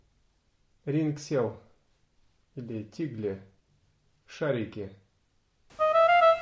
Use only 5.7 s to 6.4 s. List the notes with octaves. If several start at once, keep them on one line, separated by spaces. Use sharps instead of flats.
D#5
E5
F5
E5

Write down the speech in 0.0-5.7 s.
рингсел или тигли, шарики.